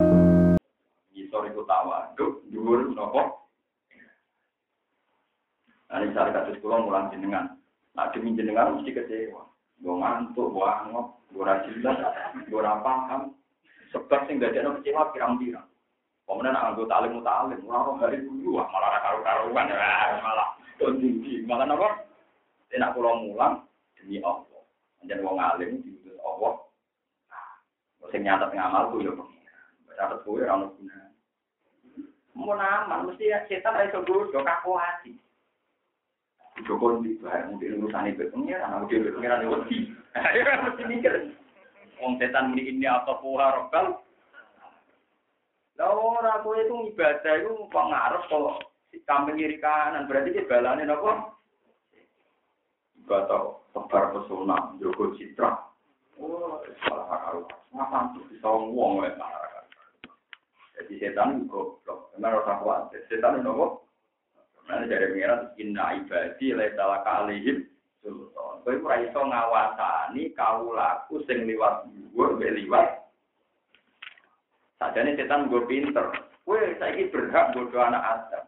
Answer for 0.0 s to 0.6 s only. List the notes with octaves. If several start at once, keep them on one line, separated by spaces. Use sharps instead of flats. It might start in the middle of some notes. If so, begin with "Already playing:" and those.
Already playing: F2 F3 D#4
F2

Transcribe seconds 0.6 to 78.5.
ngisor iku tawaduk, dhuwur napa? Nah, misalnya kasus pulau mulang jenengan. Nah, demi jenengan mesti kecewa. Gue ngantuk, gue angop, gue rajinlah, gue paham. Sebab sing gak ada kecewa pirang-pirang. Kemudian nak anggota alim mutalim, orang hari dulu, malah karu-karuan, malah tinggi, malah apa? Tidak pulau mulang demi Allah. Menjadi wong alim diutus Allah. Nah, sing nyatet ngamal ku ya pengira. Nyatet kuwi ora ono gunane. Mau nama, mesti setan iso godho kaku hati. Joko di barang mungkin urusan itu pengiran, aku dia pengiran itu wedi. Ayo mesti mikir. Wong setan muni ini apa puha rokal. Lah ora kowe itu ibadah itu pengaruh si kambing kiri kanan berarti dia balane napa? Ibadah tebar pesona, Joko Citra. Oh, salah karo. Ngapa tuh bisa wong wae Jadi setan goblok. Karena rasa kuat. Setan nopo? Nanti dari pengiran, inna ibadi laisa kalihim sultan. Kowe ora iso ngawasani kawulaku sing liwat dhuwur mbek liwat. Sajane setan gue pinter. Kowe saiki berhak bodoh anak Adam.